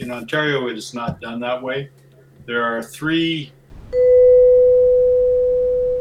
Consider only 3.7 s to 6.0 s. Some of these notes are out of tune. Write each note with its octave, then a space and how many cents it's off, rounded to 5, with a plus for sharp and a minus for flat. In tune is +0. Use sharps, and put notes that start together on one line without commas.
B4 +20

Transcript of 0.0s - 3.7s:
In Ontario, it is not done that way. There are three,